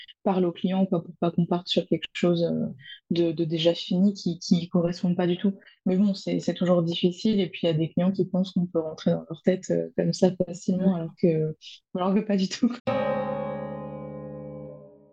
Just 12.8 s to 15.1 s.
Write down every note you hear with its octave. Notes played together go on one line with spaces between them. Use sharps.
D2 G#3 C4 C#5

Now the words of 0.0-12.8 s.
parlent au client, quoi, pour pas qu'on parte sur quelque chose euh, de, de, déjà fini qui qui correspond pas du tout. Mais bon, c'est toujours difficile. Et puis, il y a des clients qui pensent qu'on peut rentrer dans leur tête comme ça facilement, alors que, alors que pas du tout.